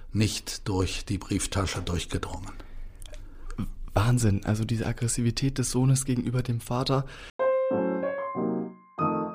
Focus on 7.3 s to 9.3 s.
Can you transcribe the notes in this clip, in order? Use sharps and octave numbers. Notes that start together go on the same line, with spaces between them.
C5
A2 F#3 A3 C#4
C#5
C6
C3 F#3 A#3 D#4
F2 D#3 A3 D#6